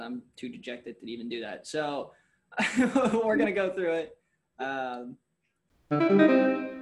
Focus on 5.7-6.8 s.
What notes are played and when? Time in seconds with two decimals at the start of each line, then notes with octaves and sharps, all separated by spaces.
5.91 D3
6.00 E4
6.09 G3
6.19 D#4
6.28 C4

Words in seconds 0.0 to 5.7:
I'm too dejected to even do that. So we're gonna go through it. Um,